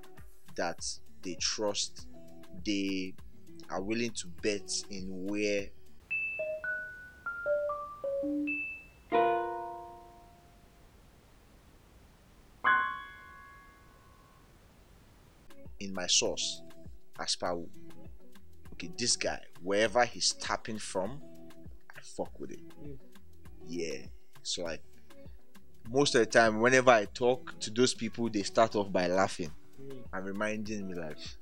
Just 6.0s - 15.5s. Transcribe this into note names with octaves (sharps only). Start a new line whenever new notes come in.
E7
D#5
F#6
F6
D5
D6
C#5
D4
E7
F4 A#4 B4
C6 C#6 F#6 G#6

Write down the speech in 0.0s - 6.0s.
that they trust they are willing to bet in where